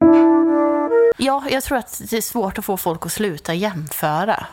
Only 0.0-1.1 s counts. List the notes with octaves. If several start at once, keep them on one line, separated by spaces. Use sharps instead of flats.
D4 E4
D4
A#4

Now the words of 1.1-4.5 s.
Ja, jag tror att det är svårt att få folk att sluta jämföra.